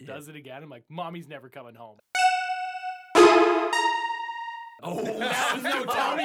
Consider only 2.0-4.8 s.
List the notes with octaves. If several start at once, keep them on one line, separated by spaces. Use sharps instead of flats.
F#5 E7
E4 F4 G#4 A4 D#6
A#5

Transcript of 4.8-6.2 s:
Oh, that was no Tony.